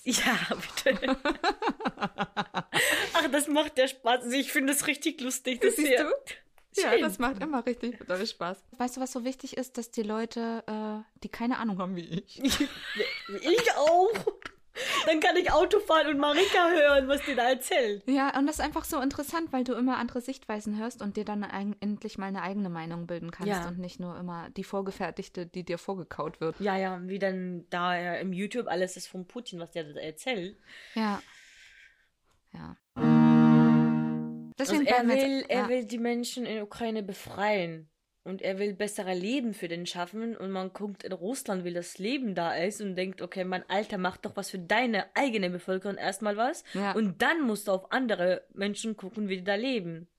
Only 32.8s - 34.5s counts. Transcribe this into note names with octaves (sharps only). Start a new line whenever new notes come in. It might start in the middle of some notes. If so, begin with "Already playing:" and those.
D#3 A#3